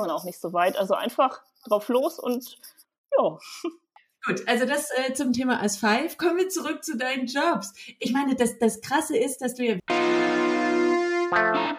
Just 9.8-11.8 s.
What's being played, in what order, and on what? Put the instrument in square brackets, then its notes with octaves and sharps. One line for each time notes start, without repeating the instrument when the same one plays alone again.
[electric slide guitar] B3 D#4 [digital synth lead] F4
[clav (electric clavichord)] F3 A3
[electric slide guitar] D4 E4 A#5